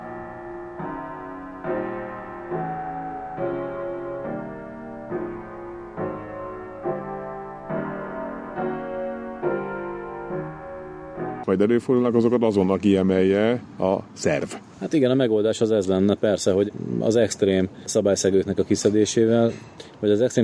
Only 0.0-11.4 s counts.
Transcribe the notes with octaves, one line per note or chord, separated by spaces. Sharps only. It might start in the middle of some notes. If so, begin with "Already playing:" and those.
Already playing: B1 A#2 F3
F#1 F#2 D#3
B1 A#2 G3 C4 D#4
E2 C#3 E3 A3
C3 F3 G#3 C#4
C3 D#3 G3 A#3 D4
A2 F3 G#3 B3 D#4
G#2 D#3 F#3 A3 C4
D3 G3 C4 E4 G4
G1 F#2 D#3 G3 A#3
D#3 F#3 A#3 C#4 F#4
D3 G3 C4 F4 A#4
D#2 D#3 F#3
E2 B2 G#3 B3 D#4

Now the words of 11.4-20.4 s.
majd előfordulnak, azokat azonnal kiemelje a szerv. Hát igen, a megoldás az ez lenne, persze, hogy az extrém szabályszegőknek a kiszedésével, vagy az extrém